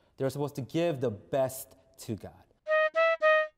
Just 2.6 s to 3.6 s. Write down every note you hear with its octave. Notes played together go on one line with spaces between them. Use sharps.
D#5
E5
D#5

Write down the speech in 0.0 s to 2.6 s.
They were supposed to give the best to God.